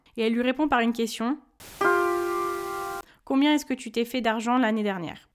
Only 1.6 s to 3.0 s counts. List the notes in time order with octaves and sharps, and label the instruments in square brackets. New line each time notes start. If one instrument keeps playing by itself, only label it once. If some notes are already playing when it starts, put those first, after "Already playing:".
[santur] F4 G4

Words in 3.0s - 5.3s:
combien est-ce que tu t'es fait d'argent l'année dernière?